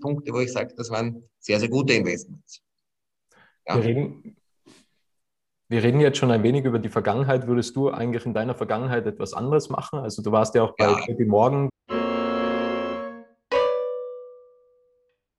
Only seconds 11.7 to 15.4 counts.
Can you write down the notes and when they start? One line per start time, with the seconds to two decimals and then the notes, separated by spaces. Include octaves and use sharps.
11.90 F2 A#3 F#4 C#5 C6 E6
13.52 B4 C#5 D5